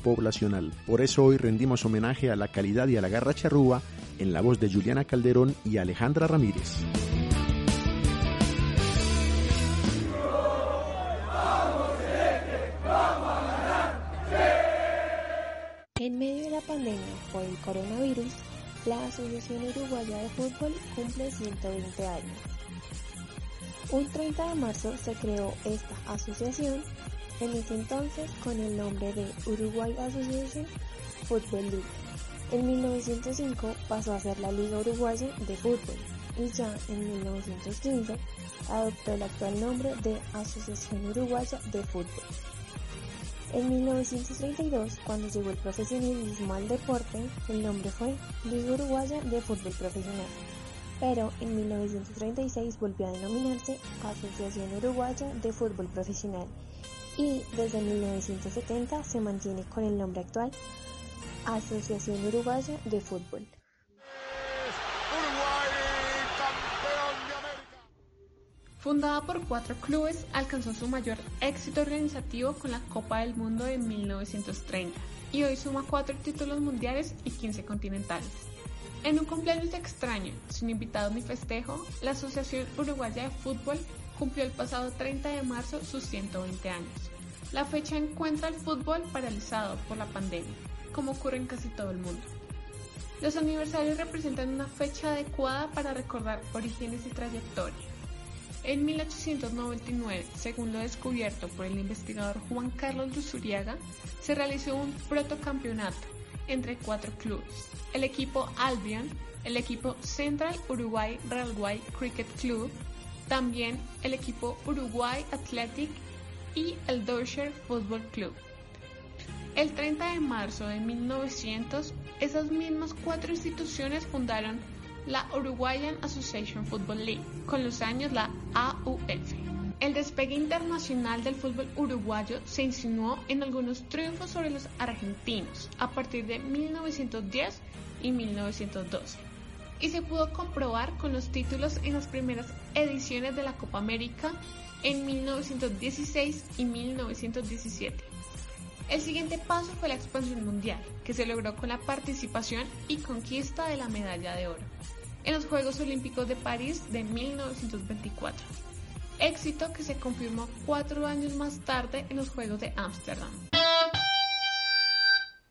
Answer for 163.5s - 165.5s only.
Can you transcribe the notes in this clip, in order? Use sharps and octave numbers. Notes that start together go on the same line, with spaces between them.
E4 E5
G5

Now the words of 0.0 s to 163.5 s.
poblacional. Por eso hoy rendimos homenaje a la calidad y a la garra charrúa en la voz de Juliana Calderón y Alejandra Ramírez. En medio de la pandemia por el coronavirus, la Asociación Uruguaya de Fútbol cumple 120 años. Un 30 de marzo se creó esta asociación, en ese entonces con el nombre de Uruguay Association Football League. En 1905 pasó a ser la Liga Uruguaya de Fútbol y ya en 1915 adoptó el actual nombre de Asociación Uruguaya de Fútbol. En 1932, cuando llegó el profesionalismo al deporte, el nombre fue Liga Uruguaya de Fútbol Profesional. Pero en 1936 volvió a denominarse Asociación Uruguaya de Fútbol Profesional y desde 1970 se mantiene con el nombre actual Asociación Uruguaya de Fútbol. Fundada por cuatro clubes, alcanzó su mayor éxito organizativo con la Copa del Mundo de 1930 y hoy suma cuatro títulos mundiales y 15 continentales. En un cumpleaños extraño, sin invitados ni festejo, la Asociación Uruguaya de Fútbol cumplió el pasado 30 de marzo sus 120 años. La fecha encuentra el fútbol paralizado por la pandemia, como ocurre en casi todo el mundo. Los aniversarios representan una fecha adecuada para recordar orígenes y trayectoria en 1899, según lo descubierto por el investigador Juan Carlos Luzuriaga, se realizó un protocampeonato entre cuatro clubes, el equipo Albion, el equipo Central Uruguay Railway Cricket Club, también el equipo Uruguay Athletic y el Deutscher Football Club. El 30 de marzo de 1900, esas mismas cuatro instituciones fundaron la Uruguayan Association Football League, con los años la AUF. El despegue internacional del fútbol uruguayo se insinuó en algunos triunfos sobre los argentinos a partir de 1910 y 1912 y se pudo comprobar con los títulos en las primeras ediciones de la Copa América en 1916 y 1917. El siguiente paso fue la expansión mundial, que se logró con la participación y conquista de la medalla de oro en los Juegos Olímpicos de París de 1924. éxito que se confirmó cuatro años más tarde en los Juegos de Ámsterdam.